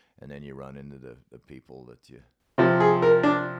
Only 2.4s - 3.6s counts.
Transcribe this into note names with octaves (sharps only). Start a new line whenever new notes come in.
C3 F3
G#4
A#4
D4